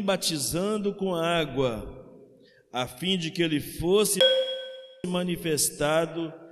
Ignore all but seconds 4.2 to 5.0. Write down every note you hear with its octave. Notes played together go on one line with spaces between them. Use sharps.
C5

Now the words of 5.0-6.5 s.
manifestado